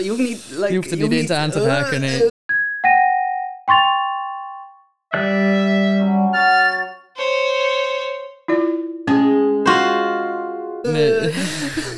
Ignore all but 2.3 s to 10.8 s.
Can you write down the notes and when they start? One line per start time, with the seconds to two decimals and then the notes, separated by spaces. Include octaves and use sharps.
2.49 G#6
2.84 F#5 G5 A#6 D#7
3.68 G5 C6 C#6 A6 F7
5.14 G3 D5 E5 F#6
5.99 F#3 C#4 C#6
6.34 F#4 F6 A6
7.16 C5 C#5
8.48 E4 F4 D5
9.07 G#3 C#4 G#4
9.66 F4 F#4 C5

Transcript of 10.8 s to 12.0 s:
Nee. eh.